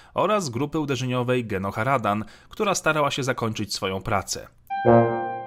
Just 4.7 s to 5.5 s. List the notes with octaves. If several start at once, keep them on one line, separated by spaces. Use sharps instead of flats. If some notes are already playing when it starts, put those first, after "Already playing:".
Already playing: G5
A#2 C5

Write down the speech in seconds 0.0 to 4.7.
oraz grupy uderzeniowej Genoharadan, która starała się zakończyć swoją pracę.